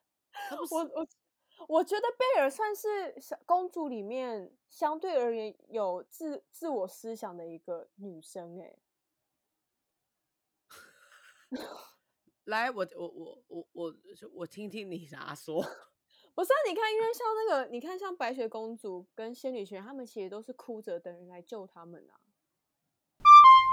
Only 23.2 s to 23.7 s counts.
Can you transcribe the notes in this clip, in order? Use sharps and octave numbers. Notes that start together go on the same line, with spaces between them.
D6
C6